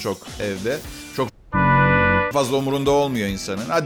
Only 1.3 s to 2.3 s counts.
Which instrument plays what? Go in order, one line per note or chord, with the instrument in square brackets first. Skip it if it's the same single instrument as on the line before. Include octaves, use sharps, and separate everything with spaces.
[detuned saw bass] F#1 [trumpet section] D4 B4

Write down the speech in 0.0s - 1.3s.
çok evde. Çok